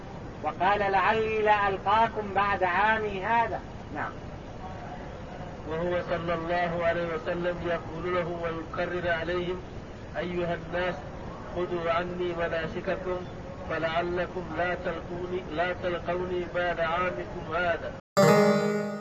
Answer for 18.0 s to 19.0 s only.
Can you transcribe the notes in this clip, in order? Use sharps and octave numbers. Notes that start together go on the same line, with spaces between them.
G3
D#3
G#3